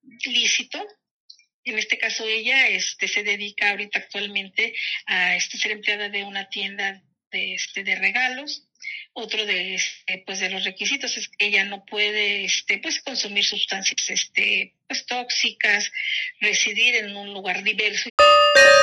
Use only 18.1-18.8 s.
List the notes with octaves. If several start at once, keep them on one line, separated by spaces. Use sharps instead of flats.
D5 D#6
C#5 G6 A#6 D#7
D5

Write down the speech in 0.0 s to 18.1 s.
lícito, en este caso ella este, se dedica ahorita actualmente a este, ser empleada de una tienda de, este, de regalos otro de, este, pues de los requisitos es que ella no puede, este, pues consumir sustancias, este, pues tóxicas, residir en un lugar diverso